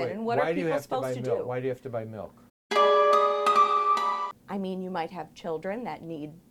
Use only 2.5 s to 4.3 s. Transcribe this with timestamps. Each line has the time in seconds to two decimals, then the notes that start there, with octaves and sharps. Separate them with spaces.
2.71 G#4 D5 B5
3.13 D#6
3.46 D#6
3.56 D6
3.97 B5